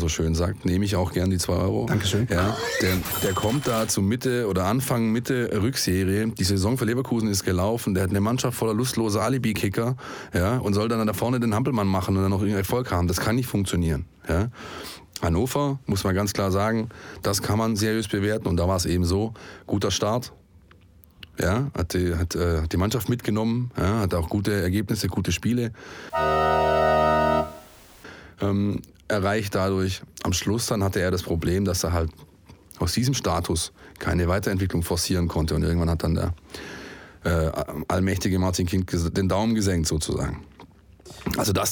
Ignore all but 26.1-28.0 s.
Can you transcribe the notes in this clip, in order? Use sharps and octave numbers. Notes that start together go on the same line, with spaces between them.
D#2 D#5 E5 F#5 A#5